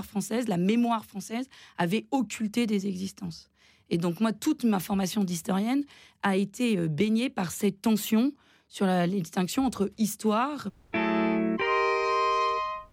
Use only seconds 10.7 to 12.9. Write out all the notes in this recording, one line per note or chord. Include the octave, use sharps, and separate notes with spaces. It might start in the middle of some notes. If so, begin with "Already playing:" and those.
F#3 A3 E4 G#4 A4
G4 A#4 D#5 C6